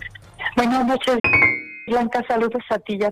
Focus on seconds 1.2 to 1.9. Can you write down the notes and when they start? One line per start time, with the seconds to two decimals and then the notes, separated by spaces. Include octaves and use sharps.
1.24 D#7
1.33 C#7
1.42 C7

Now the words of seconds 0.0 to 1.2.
Buenas noches,